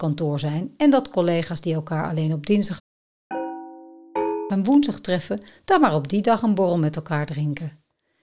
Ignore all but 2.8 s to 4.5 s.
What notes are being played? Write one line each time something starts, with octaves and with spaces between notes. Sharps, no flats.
C#4 E4 C5
E4 G#4 C5 A5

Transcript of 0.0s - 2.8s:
kantoor zijn en dat collega's die elkaar alleen op dinsdag